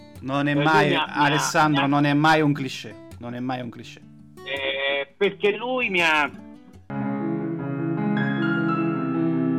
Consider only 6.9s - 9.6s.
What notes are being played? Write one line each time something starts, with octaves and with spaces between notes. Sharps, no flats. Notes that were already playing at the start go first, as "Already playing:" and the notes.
Already playing: C#3 G#3
C#3
E3
E3
C#3
E3
G#3
C#3 G#6
E3
F6
E3
E6
E3
C3
E3
C3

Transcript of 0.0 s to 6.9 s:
Non è mai, ha, Alessandro, ha, non è mai un cliché, non è mai un cliché eh, perché lui mi ha,